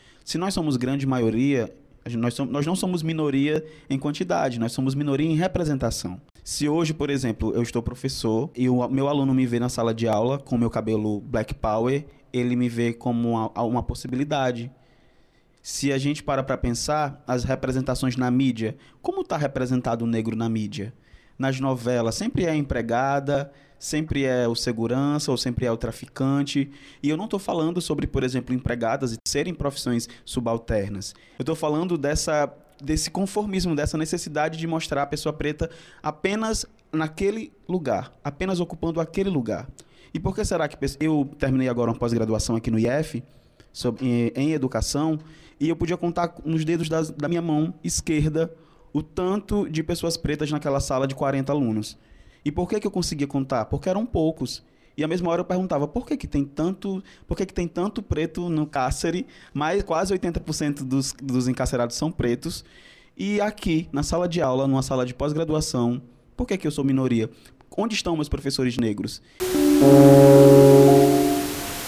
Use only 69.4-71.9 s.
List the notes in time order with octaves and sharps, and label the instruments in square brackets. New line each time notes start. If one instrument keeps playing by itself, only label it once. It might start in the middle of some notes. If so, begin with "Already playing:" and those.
Already playing: [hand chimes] F#4
D4
[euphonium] C#3 [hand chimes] D4
[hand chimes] D4
F#4
D4
F5